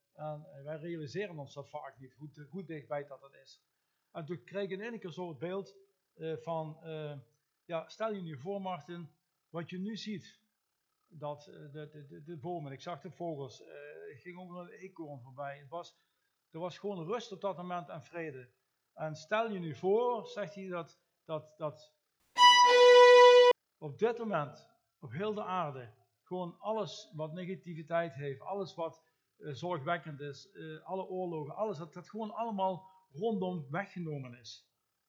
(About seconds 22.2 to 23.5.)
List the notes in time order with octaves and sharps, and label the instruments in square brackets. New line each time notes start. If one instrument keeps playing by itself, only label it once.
[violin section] B5
B4